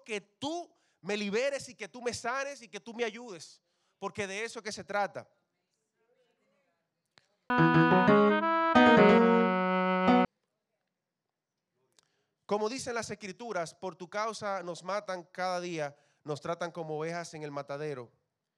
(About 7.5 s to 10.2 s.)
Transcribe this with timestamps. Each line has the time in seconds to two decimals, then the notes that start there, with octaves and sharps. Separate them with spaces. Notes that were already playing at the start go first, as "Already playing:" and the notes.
Already playing: B3
7.58 E3
7.74 E3
7.91 F#3
8.08 G#3 C#4
8.30 D#4
8.41 E4
8.74 B3 D#4
8.86 A#3
8.97 F#3 G#3
9.09 A#3
9.20 F#3
10.08 B3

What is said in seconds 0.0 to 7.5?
que tú me liberes y que tú me sanes y que tú me ayudes, porque de eso es que se trata.